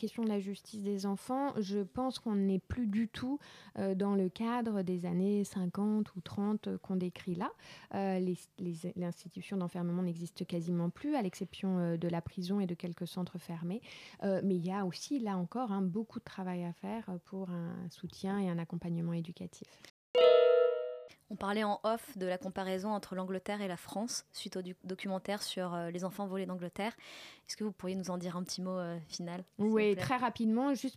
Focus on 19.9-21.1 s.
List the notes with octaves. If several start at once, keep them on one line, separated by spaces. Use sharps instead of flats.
A#4 B4 D#5 E5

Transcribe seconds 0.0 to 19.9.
question de la justice des enfants, je pense qu'on n'est plus du tout euh, dans le cadre des années 50 ou 30 euh, qu'on décrit là. Euh, les, les- d'enfermement n'existe quasiment plus, à l'exception euh, de la prison et de quelques centres fermés. Euh, mais il y a aussi, là encore, hein, beaucoup de travail à faire pour un soutien et un accompagnement éducatif.